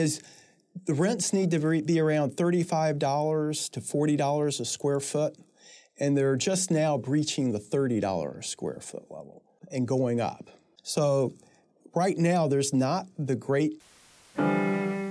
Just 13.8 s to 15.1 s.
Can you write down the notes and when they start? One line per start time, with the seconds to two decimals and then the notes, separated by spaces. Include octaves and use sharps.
14.38 D3 E3 F3 G3